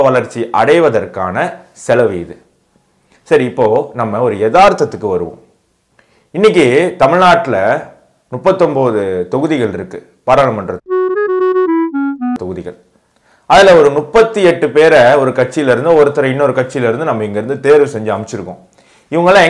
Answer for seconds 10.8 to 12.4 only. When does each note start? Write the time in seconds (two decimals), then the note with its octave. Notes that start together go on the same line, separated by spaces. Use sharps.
10.89 F#4
11.09 F#4
11.15 G#4
11.28 F#4
11.41 F#4
11.54 F#4
11.67 E4
11.93 C#4
12.20 B3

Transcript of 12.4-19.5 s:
தொகுதிகள். அதில் ஒரு முப்பத்தி எட்டு பேரை ஒரு கட்சியிலேருந்து ஒருத்தர் இன்னொரு கட்சியிலேருந்து நம்ம இங்கேருந்து தேர்வு செஞ்சு அமைச்சிருக்கோம். இவங்கெல்லாம்